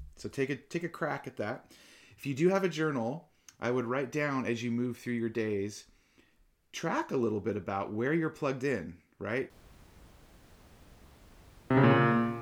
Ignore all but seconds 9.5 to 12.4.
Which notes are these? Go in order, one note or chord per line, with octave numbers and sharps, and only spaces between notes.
C3
C#3
A#2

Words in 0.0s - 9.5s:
So take a take a crack at that. If you do have a journal, I would write down as you move through your days, track a little bit about where you're plugged in, right?